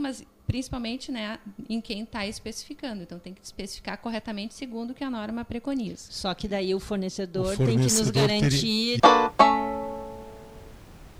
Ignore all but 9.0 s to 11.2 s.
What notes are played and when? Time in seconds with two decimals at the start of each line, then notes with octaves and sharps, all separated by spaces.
9.03 A#3 D4 F#4 A4 B4
9.39 A3 C#4 E5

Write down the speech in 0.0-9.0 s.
mas principalmente né, em quem está especificando. Então tem que especificar corretamente segundo o que a norma preconiza. Só que daí o fornecedor, o fornecedor tem que nos garantir,